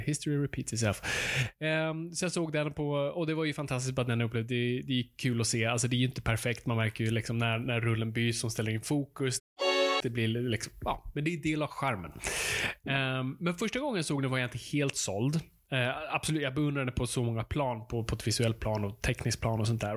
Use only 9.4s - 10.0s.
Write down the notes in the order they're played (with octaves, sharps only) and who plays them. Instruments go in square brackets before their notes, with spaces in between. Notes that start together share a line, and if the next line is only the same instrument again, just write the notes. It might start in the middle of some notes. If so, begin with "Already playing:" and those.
[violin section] C#4 F#4 A4 C#5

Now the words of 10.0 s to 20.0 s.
Det blir liksom, ja, men det är del av charmen. Ehm, men första gången jag såg den var jag inte helt såld. Eh, absolut, jag beundrar den på så många plan. På, på ett visuellt plan och tekniskt plan och sånt där.